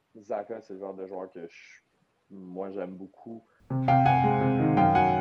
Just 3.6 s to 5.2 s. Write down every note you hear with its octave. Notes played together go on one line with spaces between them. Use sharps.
C3
C3 F5 G5
C3 F#5 G#5
G#3
C3
D#3
F#2 F5 G5
F#3 F#5 G#5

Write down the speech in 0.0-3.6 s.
Zaka, c'est le genre de joueur que moi j'aime beaucoup.